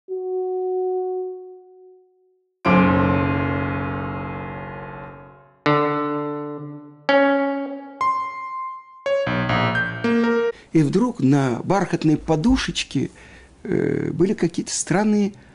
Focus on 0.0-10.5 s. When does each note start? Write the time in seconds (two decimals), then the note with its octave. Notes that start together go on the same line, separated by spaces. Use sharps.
0.11 F#4
2.65 F#1 B1 F#2 C5 D6 D7
5.66 D3
7.09 C#4
8.01 C6
9.06 C#5
9.27 B1
9.49 A#1
9.75 G6
10.04 A#3
10.24 A#4